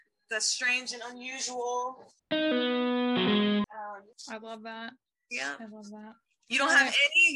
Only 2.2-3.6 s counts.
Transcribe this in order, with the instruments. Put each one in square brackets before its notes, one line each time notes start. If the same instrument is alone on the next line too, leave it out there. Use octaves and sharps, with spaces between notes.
[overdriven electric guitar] D#4
B3
F#3
G#3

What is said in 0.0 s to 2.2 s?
the strange and unusual.